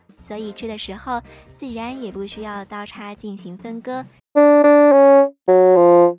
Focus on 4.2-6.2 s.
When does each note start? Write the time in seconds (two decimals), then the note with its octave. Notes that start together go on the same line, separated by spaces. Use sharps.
4.36 D4
4.64 D4
4.92 C#4
5.48 F#3
5.76 F3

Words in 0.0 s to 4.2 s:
所以吃的时候自然也不需要刀叉进行分割，